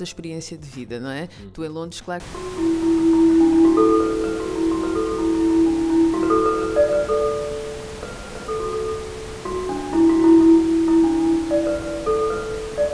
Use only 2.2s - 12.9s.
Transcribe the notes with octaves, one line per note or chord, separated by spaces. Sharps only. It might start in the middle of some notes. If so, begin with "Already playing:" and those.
F#4
E4
E4
E4
E4
E4
D4
E4
F#4
A4
B4
B4
F#4
E4
F#4
B4
A4
F#4
E4
E4
E4
D4
E4
F#4
B4
A4
B4
B4
D5
B4
A4
B4
B4
B4
A4
F#4
A4
F#4
D4
E4
F#4
E4
E4
E4
D4
E4
D5
B4
B4
A4
B4
D5